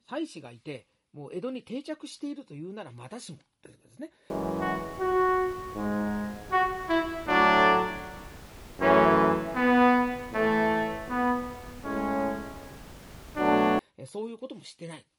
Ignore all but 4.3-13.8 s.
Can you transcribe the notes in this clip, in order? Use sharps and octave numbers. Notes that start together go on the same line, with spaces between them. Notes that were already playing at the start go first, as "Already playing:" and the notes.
Already playing: F#2 E3 G#3
F#4
F#4
G#2 G#3
F#4
E4
A2 F#3 A3 D4
F#2 E3 A3 C#4
B3
A2 E3 A3
B3
A2 G#3 C#4
B2 F#3 A3 D4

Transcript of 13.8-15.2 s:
えそういうこともしてない。